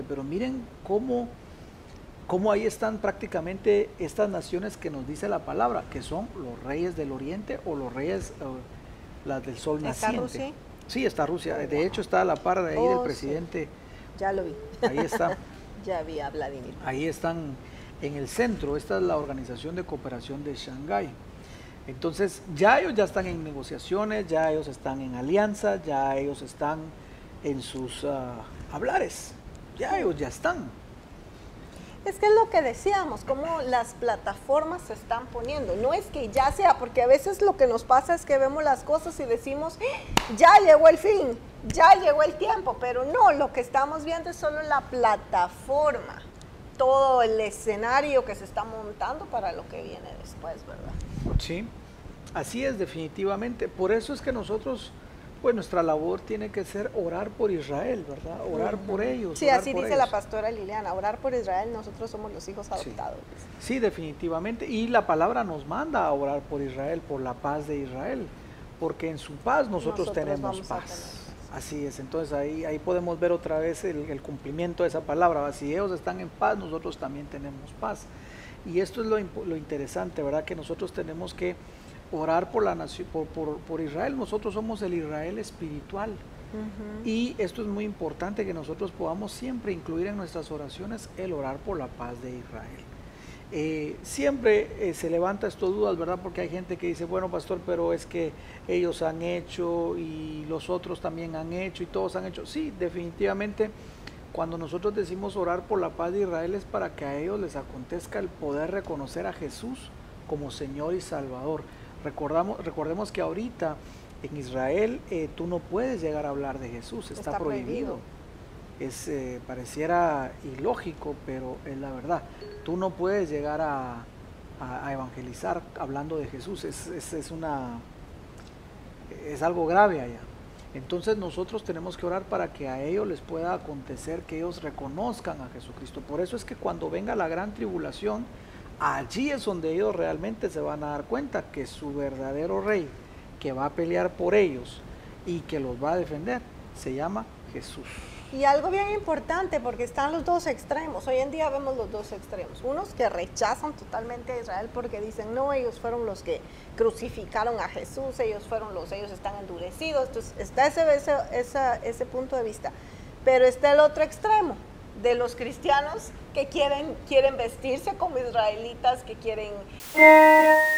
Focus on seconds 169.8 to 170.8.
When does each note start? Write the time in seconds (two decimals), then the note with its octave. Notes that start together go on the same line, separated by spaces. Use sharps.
169.97 D#4 C7
170.22 B6
170.47 A#6